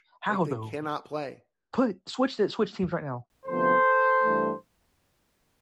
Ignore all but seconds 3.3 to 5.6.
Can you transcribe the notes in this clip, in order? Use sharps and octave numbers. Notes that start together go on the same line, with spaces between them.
D2 C3 F3 B3 A4 C5
G2 E3 A3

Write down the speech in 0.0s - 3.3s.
How Like, they though? cannot play. Put switch the switch teams right now.